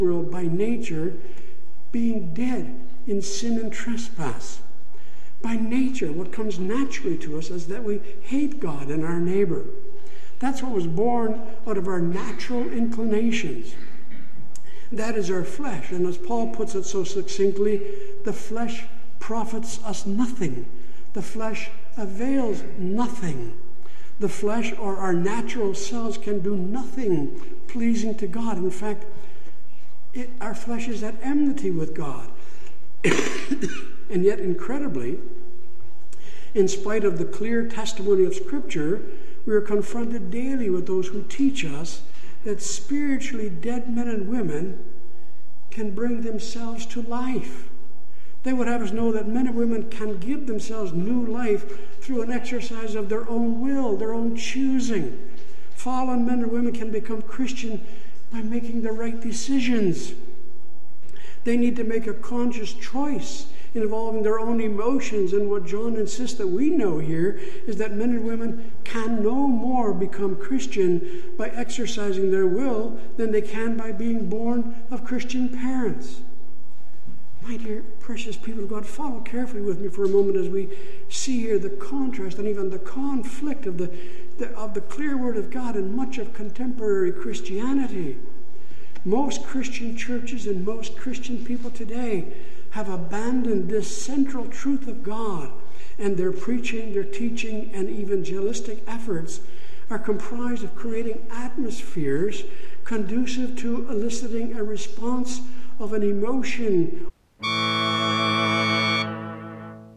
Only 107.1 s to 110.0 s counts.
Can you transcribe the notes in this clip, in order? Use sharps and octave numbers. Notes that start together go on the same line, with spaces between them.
A2 E3 C#6 D6